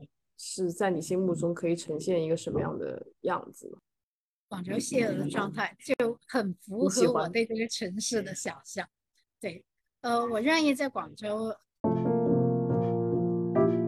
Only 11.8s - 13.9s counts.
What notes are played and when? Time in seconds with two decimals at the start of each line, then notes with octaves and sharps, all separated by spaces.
11.84 C3 F3 A3
12.05 A#3
12.26 C3 F3 A#3
12.70 A#2 F3 A#3
13.12 A#2 F3 A#3
13.55 A#2 E4 G4
13.60 F3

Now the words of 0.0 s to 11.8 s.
是在你心目中可以呈现一个什么样的样子呢？广州现有的状态就很符合我对这个城市的想象。对，呃，我愿意在广州